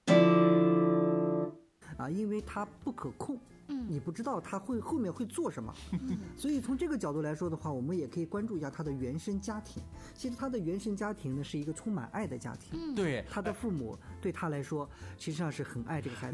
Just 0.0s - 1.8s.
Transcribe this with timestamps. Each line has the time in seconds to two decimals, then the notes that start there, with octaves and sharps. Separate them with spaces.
0.07 D3 F3 E4 D5